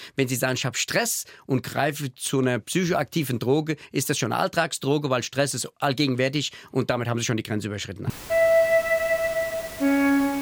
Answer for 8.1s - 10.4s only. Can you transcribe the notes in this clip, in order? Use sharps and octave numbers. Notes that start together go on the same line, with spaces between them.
E5
C#4